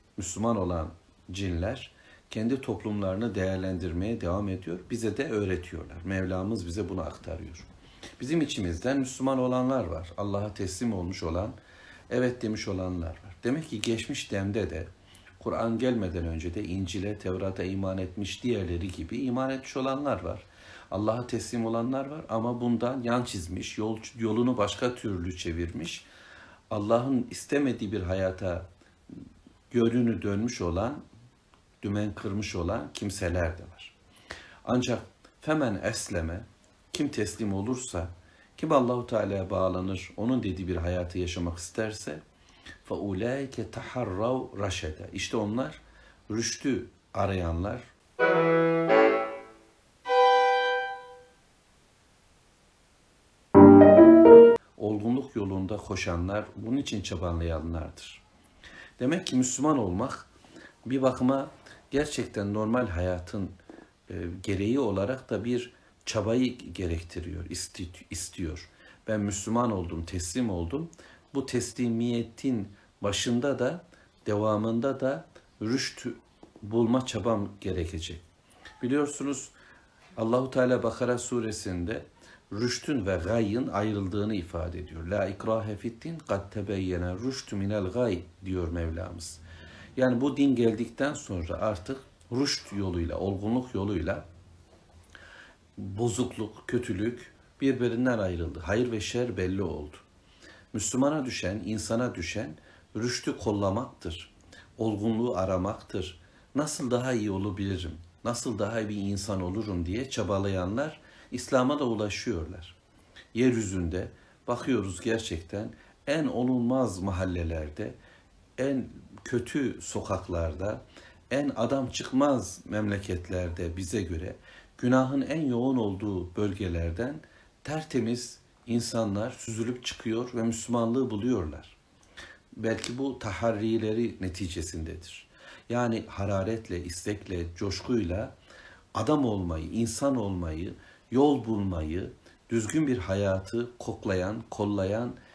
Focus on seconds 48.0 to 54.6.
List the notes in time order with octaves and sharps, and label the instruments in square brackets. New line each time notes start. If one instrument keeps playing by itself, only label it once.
[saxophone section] E3 F#3 G#3 F#4 B4
E3
A2 C#4 E4 G4 C#5
[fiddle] B4 G5
[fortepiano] G2
D#5
E4
A#4